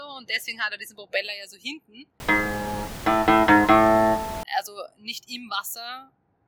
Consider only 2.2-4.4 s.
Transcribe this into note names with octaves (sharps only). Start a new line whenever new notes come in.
G#2
A2
A2
G#2
A2